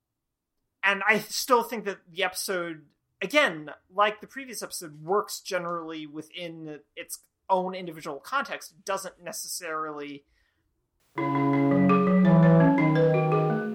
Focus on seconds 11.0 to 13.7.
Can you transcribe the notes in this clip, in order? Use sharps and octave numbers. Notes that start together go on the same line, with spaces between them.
C#3 E4
E4
E4
F#3
G#4
F#3
E3 C#5
C#5
C#4
D#3 D#4
B4
F#4
G#4
A3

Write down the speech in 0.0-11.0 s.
And I still think that the episode, again, like the previous episode, works generally within its own individual context. It doesn't necessarily